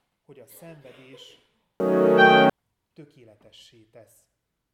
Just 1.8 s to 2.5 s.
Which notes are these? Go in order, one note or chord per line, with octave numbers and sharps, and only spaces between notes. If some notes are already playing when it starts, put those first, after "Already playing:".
Already playing: D#3 F#3 A3 C#4
G5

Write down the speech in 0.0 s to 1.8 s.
hogy a szenvedés